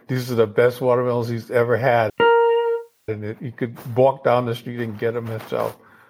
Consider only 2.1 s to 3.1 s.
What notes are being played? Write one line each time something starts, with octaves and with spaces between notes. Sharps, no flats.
A#4